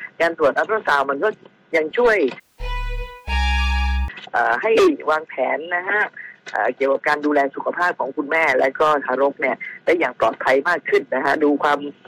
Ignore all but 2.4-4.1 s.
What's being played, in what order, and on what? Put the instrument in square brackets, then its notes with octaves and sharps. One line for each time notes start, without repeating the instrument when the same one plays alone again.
[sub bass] D1 [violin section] B4
[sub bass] C2 [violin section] G#5 A#5 D6